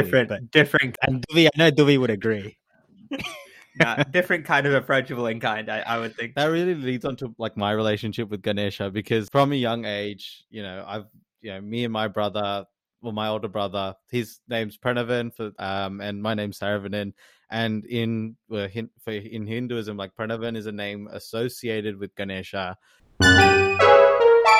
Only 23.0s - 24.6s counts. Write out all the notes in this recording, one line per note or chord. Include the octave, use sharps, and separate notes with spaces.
F#2 F#6 A6
G2 G4 D#7
G#4 B4 C#5 E5
A#4
E5 A5 C#6 D7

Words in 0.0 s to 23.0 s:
Different, but, different. And Duvi, I know Duvi would agree. nah, different kind of approachable in kind. I, I would think that really leads on to like my relationship with Ganesha because from a young age, you know, I've you know me and my brother, well, my older brother, his name's Pranavan for um, and my name's Saravanan, and in well, for in Hinduism, like Pranavan is a name associated with Ganesha,